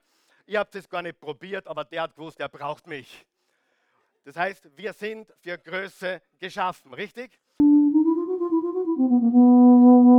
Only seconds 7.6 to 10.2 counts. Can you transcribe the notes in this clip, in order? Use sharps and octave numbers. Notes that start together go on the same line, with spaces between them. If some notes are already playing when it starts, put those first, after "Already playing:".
Already playing: D4
D#4
E4
F4
F#4
F4
E4
F4
F#4
E4
C4
B3
A#3
B3